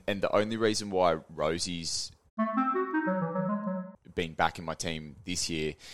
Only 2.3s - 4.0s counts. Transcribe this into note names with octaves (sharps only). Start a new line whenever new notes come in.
A3
C4
F#4
D#4
F#3
E3
F#3
G#3
F#3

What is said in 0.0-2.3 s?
and the only reason why Rozee's